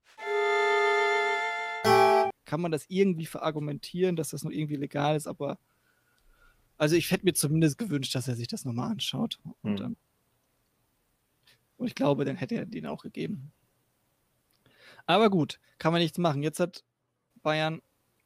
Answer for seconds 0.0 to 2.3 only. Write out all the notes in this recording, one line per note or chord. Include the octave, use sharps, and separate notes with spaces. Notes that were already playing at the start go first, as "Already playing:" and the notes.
G#4 A4 F5
A3 G4 G5 G#5